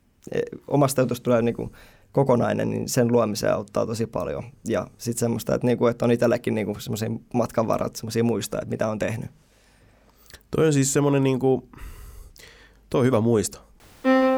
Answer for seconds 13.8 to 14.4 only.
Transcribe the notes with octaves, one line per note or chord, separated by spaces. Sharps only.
C4